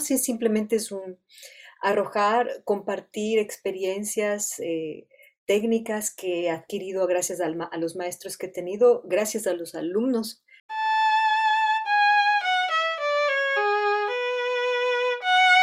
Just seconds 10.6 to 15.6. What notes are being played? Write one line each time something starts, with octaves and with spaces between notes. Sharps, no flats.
A5
G#5
F#5
E5
D5
C#5
G#4
B4
F#5